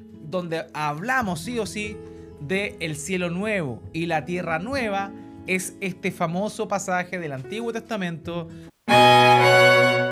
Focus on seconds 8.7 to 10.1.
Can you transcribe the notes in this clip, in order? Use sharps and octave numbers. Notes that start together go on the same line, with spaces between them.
B2 B3 D#5 G#5
C#5 F#5